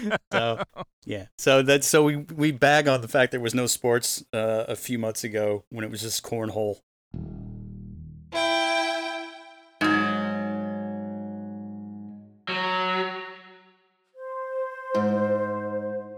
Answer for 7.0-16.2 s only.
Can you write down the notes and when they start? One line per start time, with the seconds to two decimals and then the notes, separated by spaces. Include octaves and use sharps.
7.14 D#1
8.33 E4 G5
9.81 G#2 F#3
12.49 F#3
14.16 C5
14.95 G#2